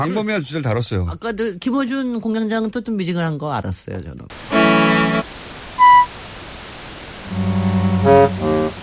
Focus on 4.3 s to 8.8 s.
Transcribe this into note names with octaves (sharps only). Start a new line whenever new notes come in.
E3 F#3 A3 C#4 E4
B5
G2 F#3
C#3
D#2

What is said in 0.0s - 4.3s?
광범위한 주제를 다뤘어요. 아까도 김어준 공장장은 뜨뜻미지근한 거 알았어요, 저는.